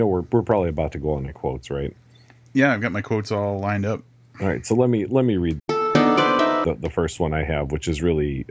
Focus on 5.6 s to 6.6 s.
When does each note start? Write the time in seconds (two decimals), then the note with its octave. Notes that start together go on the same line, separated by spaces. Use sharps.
5.69 A4
5.95 B3 D4 D#4 A4
6.17 B4 C5 D5
6.39 D#4 E5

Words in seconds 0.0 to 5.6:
know we're we're probably about to go on the quotes, right? Yeah, I've got my quotes all lined up. All right, so let me let me read